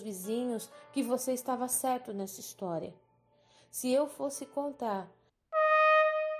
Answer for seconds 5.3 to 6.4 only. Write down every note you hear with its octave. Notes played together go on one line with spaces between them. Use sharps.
D#5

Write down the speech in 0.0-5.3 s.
vizinhos, que você estava certo nessa história. Se eu fosse contar